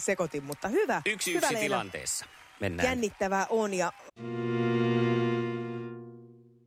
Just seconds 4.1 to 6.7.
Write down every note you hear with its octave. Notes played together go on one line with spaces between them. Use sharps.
B2 A#3 F4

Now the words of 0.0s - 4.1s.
sekoitin, mutta hyvä. Yksi hyvä yksi tilanteessa. Mennään. Jännittävää on ja